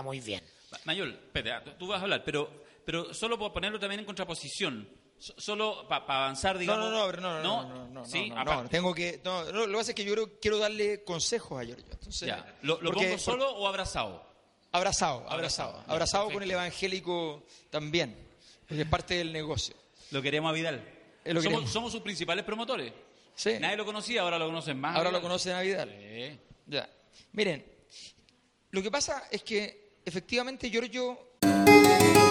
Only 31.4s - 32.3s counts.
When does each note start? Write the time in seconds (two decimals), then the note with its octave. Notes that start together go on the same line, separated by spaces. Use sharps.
31.43 G2
31.67 G#4
31.84 F#4
32.00 E4
32.15 G#4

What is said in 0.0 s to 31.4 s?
muy bien. Mayol, espérate, tú vas a hablar, pero, pero solo por ponerlo también en contraposición. So- Solo para avanzar, No, digamos. no, no, no, no, no, no, no, ¿Sí? no, no, tengo que, no, no, lo que pasa es que yo creo- quiero darle consejos a Giorgio. Entonces, Ya. ¿Lo, lo porque- pongo solo o abrazado? Abrazado, abrazado, Abrazado, abrazado con el evangélico también, porque es parte del negocio. Lo queremos a Vidal. Lo somos, queremos. somos sus principales promotores. Sí. Nadie lo conocía, ahora lo conocen más. Ahora Vidal. lo conoce Navidad. Sí. Ya. Miren, lo que pasa es que efectivamente Giorgio